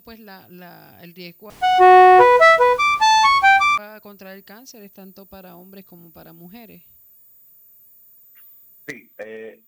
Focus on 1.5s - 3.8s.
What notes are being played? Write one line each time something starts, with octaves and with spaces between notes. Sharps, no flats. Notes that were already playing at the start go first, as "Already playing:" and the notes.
F#5
F#4
B4
E5
B4
D6
A5
C#6
G5
D6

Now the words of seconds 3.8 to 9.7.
a contraer el cáncer es tanto para hombres como para mujeres. Sí, eh,